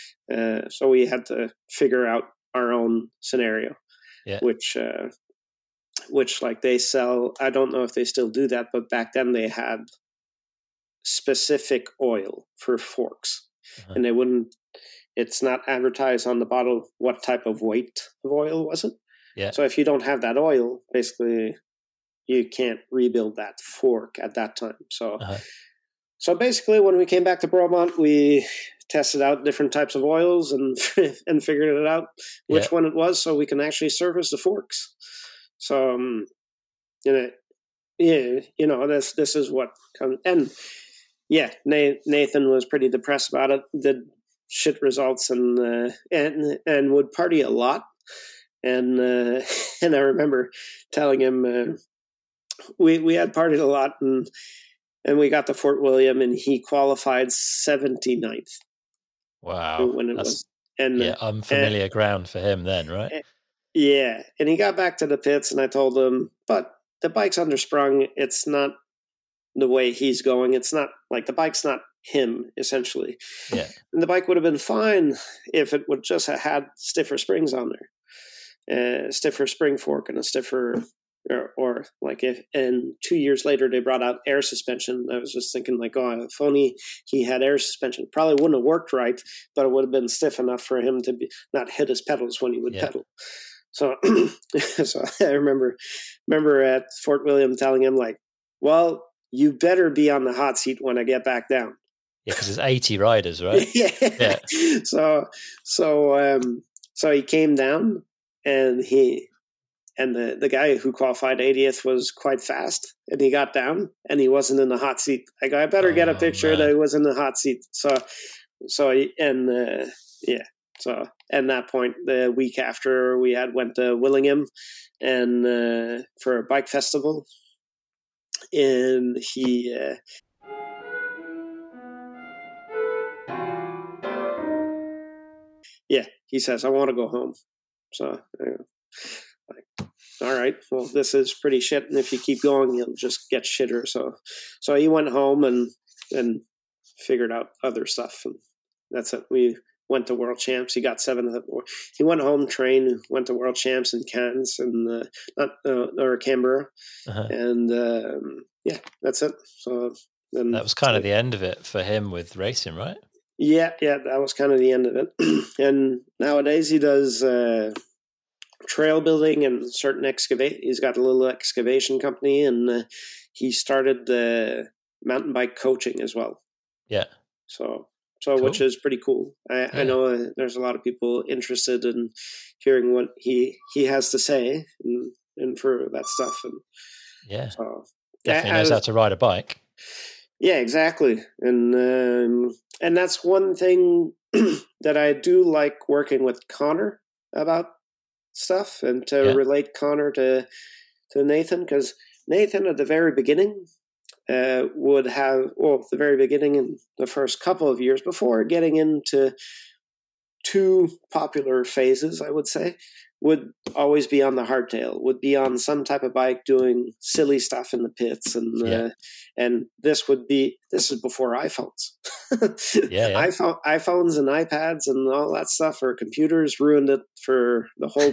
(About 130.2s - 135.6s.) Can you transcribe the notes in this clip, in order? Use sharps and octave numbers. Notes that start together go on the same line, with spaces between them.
G#4 F5
B4
E4
B3
F5
A4 B4
E3 G3 F4 F#4
G3 A3 B3 F4 C5 D5
D#4